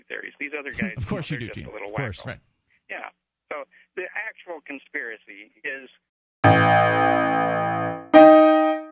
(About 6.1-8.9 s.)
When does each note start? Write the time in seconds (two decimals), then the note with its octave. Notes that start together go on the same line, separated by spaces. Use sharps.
6.44 A1
8.14 D#4 D#5 G5